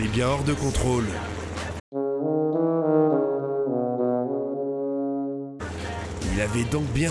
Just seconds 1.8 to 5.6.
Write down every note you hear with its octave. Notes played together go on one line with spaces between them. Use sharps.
C#3
D#3
E3
D#3
C#3
C#3
B2
B2
C#3
C#3